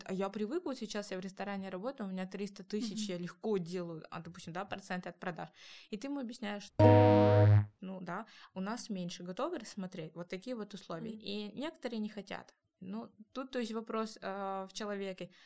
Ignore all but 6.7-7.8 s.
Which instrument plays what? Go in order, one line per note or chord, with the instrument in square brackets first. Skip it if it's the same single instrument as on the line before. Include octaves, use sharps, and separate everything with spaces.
[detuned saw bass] G#2 [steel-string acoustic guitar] B3 D#4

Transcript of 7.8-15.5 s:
ну да, у нас меньше, готовы рассмотреть вот такие вот условия. И некоторые не хотят. Ну, тут, то есть, вопрос э, в человеке.